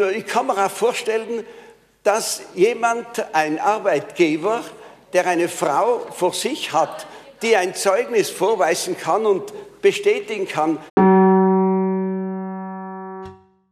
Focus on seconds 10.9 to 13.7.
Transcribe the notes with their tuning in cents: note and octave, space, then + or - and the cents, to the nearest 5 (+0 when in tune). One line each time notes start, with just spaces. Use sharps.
F#3 +40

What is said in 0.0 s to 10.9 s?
äh, ich kann mir auch vorstellen, dass jemand, ein Arbeitgeber, der eine Frau vor sich hat, die ein Zeugnis vorweisen kann und bestätigen kann,